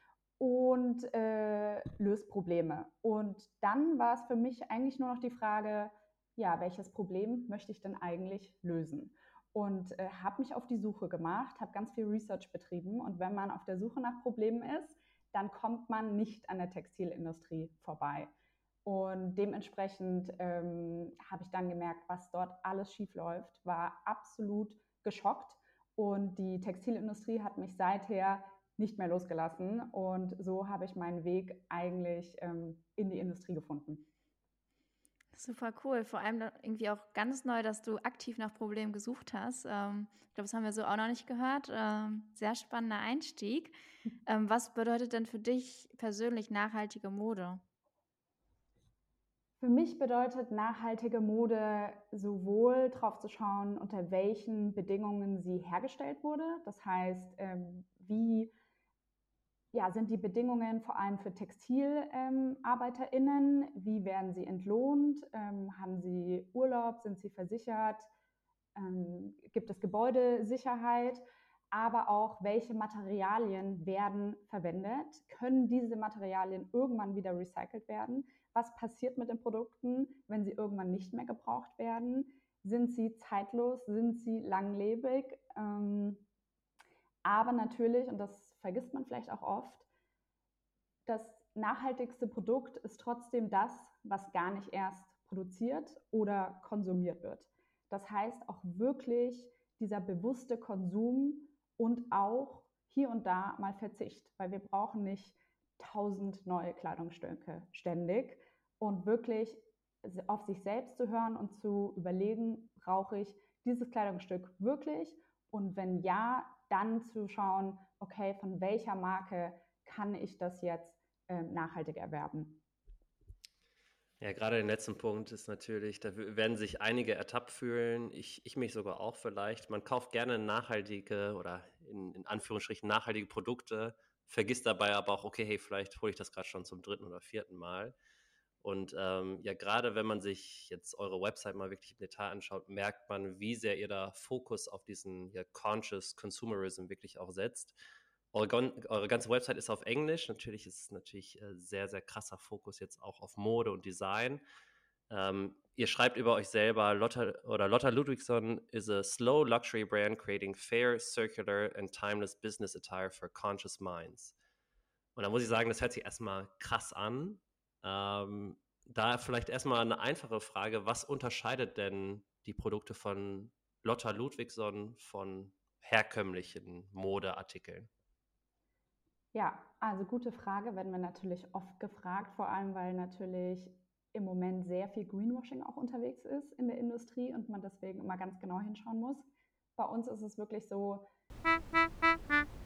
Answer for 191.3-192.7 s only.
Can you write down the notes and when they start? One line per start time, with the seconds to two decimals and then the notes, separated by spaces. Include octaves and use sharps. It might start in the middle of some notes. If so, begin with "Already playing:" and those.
191.45 E4
191.74 E4
192.03 E4
192.31 D4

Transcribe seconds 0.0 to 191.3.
und äh, löst Probleme. Und dann war es für mich eigentlich nur noch die Frage, ja, welches Problem möchte ich denn eigentlich lösen? Und äh, habe mich auf die Suche gemacht, habe ganz viel Research betrieben. Und wenn man auf der Suche nach Problemen ist, dann kommt man nicht an der Textilindustrie vorbei. Und dementsprechend ähm, habe ich dann gemerkt, was dort alles schief läuft, war absolut geschockt. Und die Textilindustrie hat mich seither nicht mehr losgelassen. Und so habe ich meinen Weg eigentlich ähm, in die Industrie gefunden. Super cool. Vor allem irgendwie auch ganz neu, dass du aktiv nach Problemen gesucht hast. Ähm, ich glaube, das haben wir so auch noch nicht gehört. Ähm, sehr spannender Einstieg. Ähm, was bedeutet denn für dich persönlich nachhaltige Mode? Für mich bedeutet nachhaltige Mode sowohl darauf zu schauen, unter welchen Bedingungen sie hergestellt wurde. Das heißt, ähm, wie ja, sind die Bedingungen vor allem für TextilarbeiterInnen? Ähm, wie werden sie entlohnt? Ähm, haben sie Urlaub? Sind sie versichert? gibt es Gebäudesicherheit? Aber auch, welche Materialien werden verwendet? Können diese Materialien irgendwann wieder recycelt werden? Was passiert mit den Produkten, wenn sie irgendwann nicht mehr gebraucht werden? Sind sie zeitlos? Sind sie langlebig? Ähm, aber natürlich, und das vergisst man vielleicht auch oft, das nachhaltigste Produkt ist trotzdem das, was gar nicht erst produziert oder konsumiert wird. Das heißt auch wirklich dieser bewusste Konsum und auch hier und da mal Verzicht, weil wir brauchen nicht tausend neue Kleidungsstücke ständig und wirklich auf sich selbst zu hören und zu überlegen, brauche ich dieses Kleidungsstück wirklich? Und wenn ja, dann zu schauen, okay, von welcher Marke kann ich das jetzt äh, nachhaltig erwerben? Ja, gerade den letzten Punkt ist natürlich, da werden sich einige ertappt fühlen, ich, ich mich sogar auch vielleicht. Man kauft gerne nachhaltige oder in, in Anführungsstrichen nachhaltige Produkte, vergisst dabei aber auch, okay, hey, vielleicht hole ich das gerade schon zum dritten oder vierten Mal. Und ähm, ja, gerade wenn man sich jetzt eure Website mal wirklich im Detail anschaut, merkt man, wie sehr ihr da Fokus auf diesen ja, Conscious Consumerism wirklich auch setzt. Eure, eure, ganze Website ist auf Englisch. Natürlich ist es natürlich äh, sehr, sehr krasser Fokus jetzt auch auf Mode und Design. Ähm, ihr schreibt über euch selber, Lotta oder Lotta Ludwigson is a slow luxury brand creating fair, circular and timeless business attire for conscious minds. Und da muss ich sagen, das hört sich erstmal krass an. Ähm, da vielleicht erstmal eine einfache Frage, was unterscheidet denn die Produkte von Lotta Ludwigson von herkömmlichen Modeartikeln? Ja, also gute Frage, werden wir natürlich oft gefragt, vor allem weil natürlich im Moment sehr viel Greenwashing auch unterwegs ist in der Industrie und man deswegen immer ganz genau hinschauen muss. Bei uns ist es wirklich so,